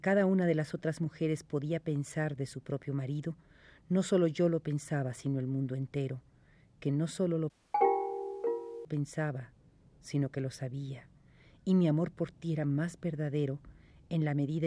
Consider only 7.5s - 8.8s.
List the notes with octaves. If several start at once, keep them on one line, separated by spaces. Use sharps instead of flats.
G#5
F4 G4 A#4 G5
F4 A#4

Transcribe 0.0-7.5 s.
cada una de las otras mujeres podía pensar de su propio marido, no solo yo lo pensaba, sino el mundo entero, que no solo lo